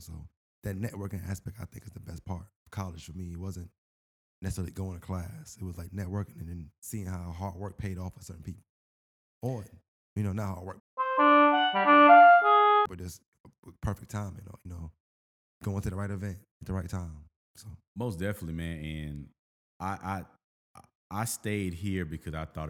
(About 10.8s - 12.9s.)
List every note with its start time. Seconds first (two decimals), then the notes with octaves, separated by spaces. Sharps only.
10.99 C5
11.19 D4
11.53 F#5
11.74 G3
11.86 D4
12.09 F5
12.44 G#4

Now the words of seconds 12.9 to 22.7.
but just perfect timing. Or, you know, going to the right event at the right time. So Most definitely, man. And I I I stayed here because I thought